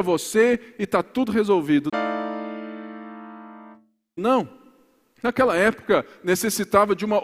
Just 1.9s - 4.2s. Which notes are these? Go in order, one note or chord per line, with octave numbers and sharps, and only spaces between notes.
A3 D#4 E4 D5 F5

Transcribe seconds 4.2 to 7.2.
Não. Naquela época necessitava de uma